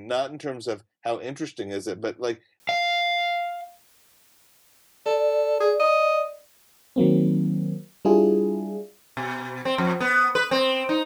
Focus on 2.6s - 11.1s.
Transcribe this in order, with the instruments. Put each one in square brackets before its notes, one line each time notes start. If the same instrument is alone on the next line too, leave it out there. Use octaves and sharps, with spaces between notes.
[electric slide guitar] F5
[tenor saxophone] A4 [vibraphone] D5
[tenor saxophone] G#4
D#5
[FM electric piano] D#3 F#3 A#3 C4
G3 D4 E4 F4 G#4
[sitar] B2
C4
F2
B3
B4
C4
D#4